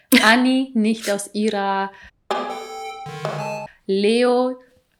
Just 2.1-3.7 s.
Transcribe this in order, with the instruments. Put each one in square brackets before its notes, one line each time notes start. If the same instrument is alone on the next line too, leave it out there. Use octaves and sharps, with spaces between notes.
[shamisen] B3 G4 G#4
[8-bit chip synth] A4 G5
D3 D#3
[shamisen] G#3
[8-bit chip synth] G#5 A5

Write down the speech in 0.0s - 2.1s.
Annie nicht aus ihrer